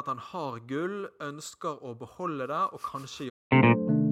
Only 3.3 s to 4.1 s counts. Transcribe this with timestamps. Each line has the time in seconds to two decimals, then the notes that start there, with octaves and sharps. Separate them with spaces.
3.52 C3 F#3 A3 D4 A4 C5
3.63 A#2
3.87 C3 D#3 A3 D4